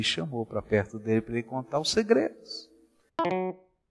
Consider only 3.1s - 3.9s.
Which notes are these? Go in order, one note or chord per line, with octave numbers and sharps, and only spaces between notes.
E4
F3
F#3